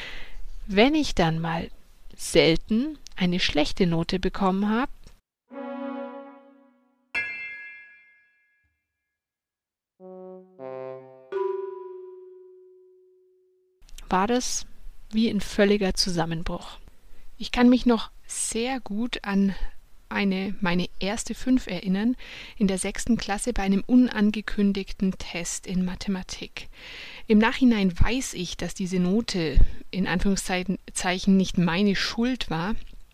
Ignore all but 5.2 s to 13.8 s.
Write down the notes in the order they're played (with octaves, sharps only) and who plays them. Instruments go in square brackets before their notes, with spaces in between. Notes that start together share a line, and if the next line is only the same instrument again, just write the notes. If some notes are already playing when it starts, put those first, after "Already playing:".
[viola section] B3 C#4
[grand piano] G#6 C7 D7 E7
[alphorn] F#3
C3
[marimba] F#4 B5 [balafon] G4